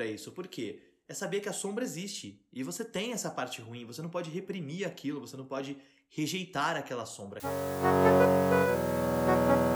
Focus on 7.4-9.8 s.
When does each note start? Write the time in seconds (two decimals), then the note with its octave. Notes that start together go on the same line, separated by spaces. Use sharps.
7.43 F#2 C#3 F#3 C#4
7.84 F#4
8.04 A4
8.20 B4
8.51 B4
8.66 E2 B2 F#3
9.28 F#4
9.48 C#4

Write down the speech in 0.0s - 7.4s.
isso. Por quê? É saber que a sombra existe. E você tem essa parte ruim, você não pode reprimir aquilo, você não pode rejeitar aquela sombra.